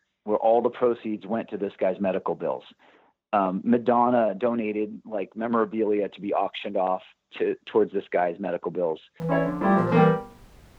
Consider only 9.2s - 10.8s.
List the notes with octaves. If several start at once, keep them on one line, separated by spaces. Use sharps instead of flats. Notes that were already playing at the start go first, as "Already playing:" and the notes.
Already playing: E3
C#4 E4 A4 C#5
D3 F3
F3 G3 A3 E4 G4
A#2 F3
F3
E3 G3 A#3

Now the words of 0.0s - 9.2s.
where all the proceeds went to this guy's medical bills. Um, Madonna donated like memorabilia to be auctioned off to towards this guy's medical bills.